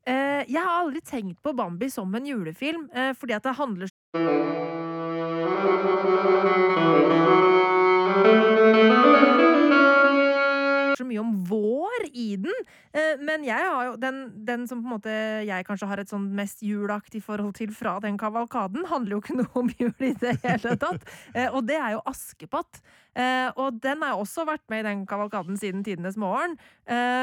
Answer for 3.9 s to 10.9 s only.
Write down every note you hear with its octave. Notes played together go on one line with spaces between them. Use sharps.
E3
D3
E3
F#3
G3
F#3
G3
F#3
G3
F#3
G3
F#3
G3
F#3
F#3
E3
D3
F#3
E3
F#3
F#3
G3
A3
A3
A3
A3
B3
D4
C#4
B3
E4
D4
C#4
C#4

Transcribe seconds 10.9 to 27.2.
så mye om vår i den. Eh, men jeg har jo den, den som på en måte jeg kanskje har et sånn mest julaktig forhold til fra den kavalkaden, handler jo ikke noe om jul i det hele tatt. Eh, og det er jo Askepott. Eh, og den har jeg også vært med i den kavalkaden siden tidenes morgen.